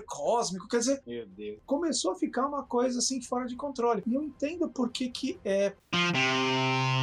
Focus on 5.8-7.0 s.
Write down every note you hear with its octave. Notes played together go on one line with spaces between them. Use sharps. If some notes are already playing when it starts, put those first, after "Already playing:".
F3
C3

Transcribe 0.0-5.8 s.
cósmico. Quer dizer, Meu Deus. começou a ficar uma coisa assim fora de controle. E eu entendo por que que é.